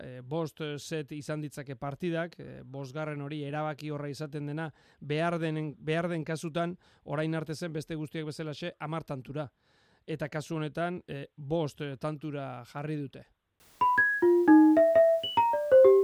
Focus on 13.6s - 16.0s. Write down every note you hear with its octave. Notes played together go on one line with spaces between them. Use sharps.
B5
G#6
F4
D#4
E5
E5
F#7
A#5
D5
C5
G4